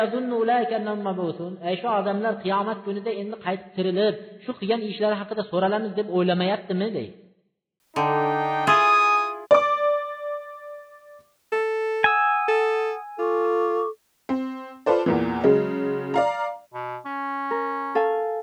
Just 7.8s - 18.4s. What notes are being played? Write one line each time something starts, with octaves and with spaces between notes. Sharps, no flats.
D3 D4 D#4 G5
E4 F4 G#4 G#5 D#6
D5 D6
A4
F#5 G#5 D#6 E6
A4
F4 A4 C#6 D6
C4
F4 A4 B4 C5 D5
E2 A#2 E3
C#3 F#3 G#3
D5 F5 A#5
B2
C#4
A#4
A4 F5 G#5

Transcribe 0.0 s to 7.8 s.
Ey shu odamlar qiyomat kunida endi qaytib tirilib shu qilgan ishlari haqida so'ralamiz deb o'ylamayaptimi deydi.